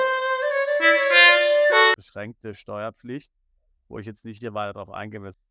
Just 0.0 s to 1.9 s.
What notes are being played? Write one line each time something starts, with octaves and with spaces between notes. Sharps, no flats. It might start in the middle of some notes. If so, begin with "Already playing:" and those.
Already playing: C5
D5
C#5
D5
E4 D5
C#5
F4 C5
D5
F#4 A4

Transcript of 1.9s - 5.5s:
beschränkte Steuerpflicht, wo ich jetzt nicht hier weiter darauf eingehen will.